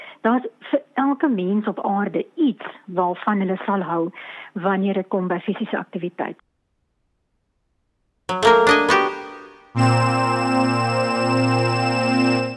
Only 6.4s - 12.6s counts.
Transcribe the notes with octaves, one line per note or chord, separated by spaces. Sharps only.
F#3
A3 A#3 A#4
D4 D#5 G#5
B3 F#4 G4
A#2 C4 E7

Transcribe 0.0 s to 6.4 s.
Daar's vir elke mens op aarde iets waarvan hulle sal hou wanneer dit kom by fisiese aktiwiteit.